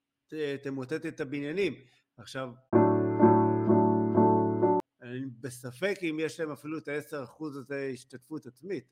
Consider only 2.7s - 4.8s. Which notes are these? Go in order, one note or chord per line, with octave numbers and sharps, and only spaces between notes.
A2 F#3 A3 D4
A2 F#3 A3 D4
A2 F#3 A3 D4
A2 F#3 A3 D4
F#3 D4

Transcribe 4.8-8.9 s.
אני בספק אם יש להם אפילו את ה-10% הזה השתתפות עצמית.